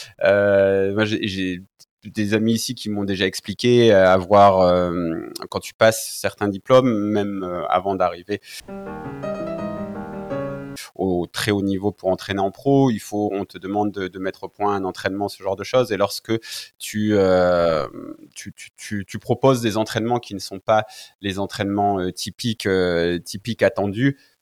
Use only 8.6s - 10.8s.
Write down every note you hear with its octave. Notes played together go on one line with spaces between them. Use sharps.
G3
D#2
C#3
G3 D#5
D#5
E3
E5
G#2 D#5
G3
D#2
G3
C#3 C#5
C#3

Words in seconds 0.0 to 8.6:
Euh, j'ai des amis ici qui m'ont déjà expliqué euh, avoir euh, quand tu passes certains diplômes, même euh, avant d'arriver